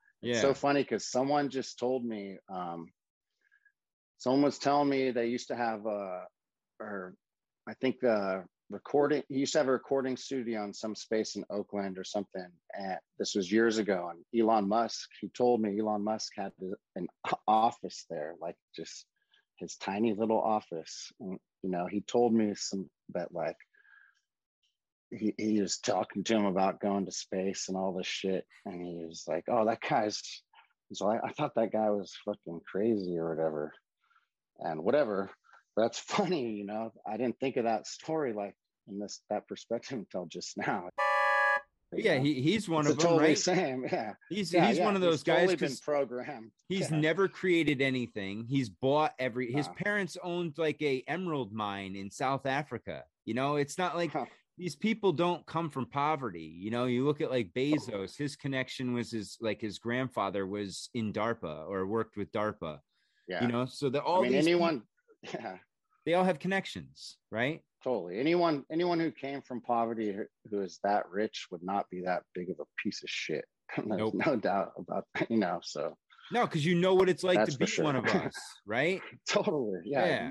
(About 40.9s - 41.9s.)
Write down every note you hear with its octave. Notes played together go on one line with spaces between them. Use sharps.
C#5 D5 G#5 B5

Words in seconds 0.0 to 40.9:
Yeah, it's so funny because someone just told me. um Someone was telling me they used to have uh or I think uh recording he used to have a recording studio in some space in oakland or something and this was years ago and elon musk he told me elon musk had an office there like just his tiny little office and, you know he told me some that like he, he was talking to him about going to space and all this shit and he was like oh that guy's so I, I thought that guy was fucking crazy or whatever and whatever that's funny you know? I didn't think of that story like in this that perspective until just now.